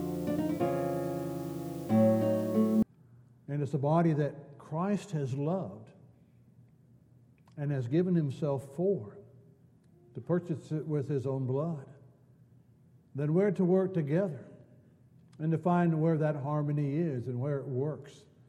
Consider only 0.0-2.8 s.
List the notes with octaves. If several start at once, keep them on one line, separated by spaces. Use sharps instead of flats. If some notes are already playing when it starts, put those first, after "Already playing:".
Already playing: F2 D3 F3 F#4
D4
D#4
E4
F2 C#3 E3 F4
A2 F#3 E4
D#4
A3